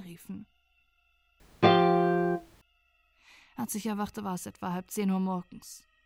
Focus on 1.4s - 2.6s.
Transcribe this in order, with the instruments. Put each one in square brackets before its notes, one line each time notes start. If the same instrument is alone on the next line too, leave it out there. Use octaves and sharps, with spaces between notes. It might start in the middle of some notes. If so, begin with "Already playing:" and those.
[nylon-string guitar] F3 G4 F5 G5